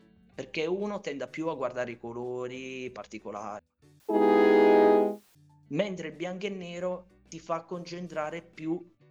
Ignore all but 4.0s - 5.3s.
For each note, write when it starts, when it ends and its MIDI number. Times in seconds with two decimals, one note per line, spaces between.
4.10 5.09 56
4.10 5.09 59
4.10 5.09 63
4.10 5.09 64
4.10 5.09 67
4.10 5.09 68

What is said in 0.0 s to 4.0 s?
perché uno tende più a guardare i colori particolari,